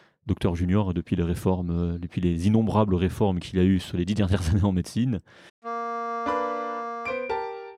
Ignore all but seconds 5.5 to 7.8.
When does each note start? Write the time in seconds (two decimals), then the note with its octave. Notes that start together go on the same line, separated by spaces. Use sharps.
5.64 A#3
6.26 D4 B4 B5
7.05 B3 C5 D7
7.29 G4 A#4 A5